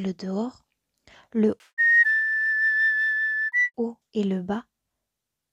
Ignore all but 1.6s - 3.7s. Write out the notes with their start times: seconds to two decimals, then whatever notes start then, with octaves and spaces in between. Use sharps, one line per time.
1.78 A#6
2.05 A6
3.53 B6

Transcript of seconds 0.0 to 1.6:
le dehors, le